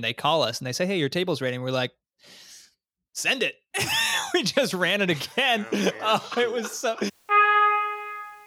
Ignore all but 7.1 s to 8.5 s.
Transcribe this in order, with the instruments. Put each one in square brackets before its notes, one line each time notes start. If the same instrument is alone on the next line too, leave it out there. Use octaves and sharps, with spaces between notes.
[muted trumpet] G#4